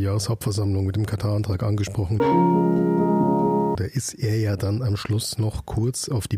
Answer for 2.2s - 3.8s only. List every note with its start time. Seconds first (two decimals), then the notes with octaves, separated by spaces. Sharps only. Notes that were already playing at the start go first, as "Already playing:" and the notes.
Already playing: C#3 A#4
2.32 F3
2.53 G#3
2.76 G#3
2.98 G#3
3.20 C#3
3.42 G#3